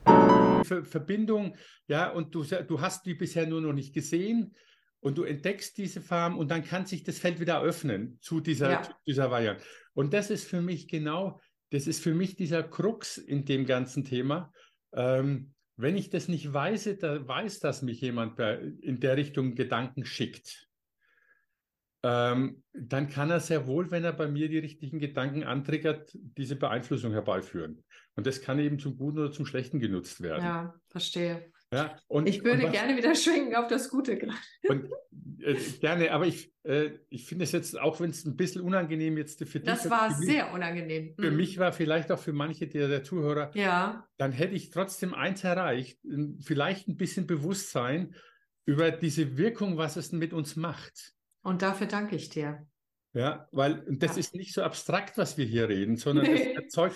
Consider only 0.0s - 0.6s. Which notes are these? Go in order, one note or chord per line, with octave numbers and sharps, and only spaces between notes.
C#2 B2 F#3 A3 D4 A#5
B5